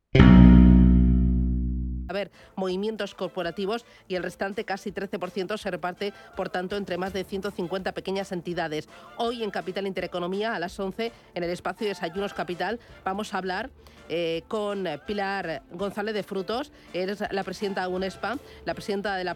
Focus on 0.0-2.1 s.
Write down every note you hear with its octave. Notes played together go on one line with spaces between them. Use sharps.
B1 C3